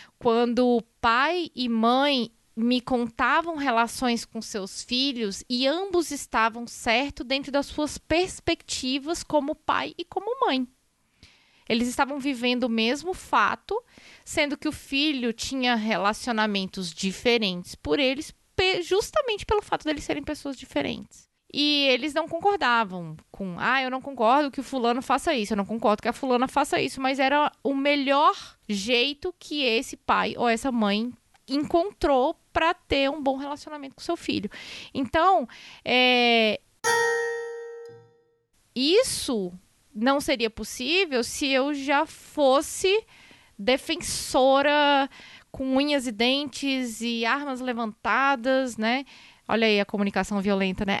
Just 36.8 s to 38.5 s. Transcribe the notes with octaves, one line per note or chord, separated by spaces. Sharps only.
A4 A#4 G5 A5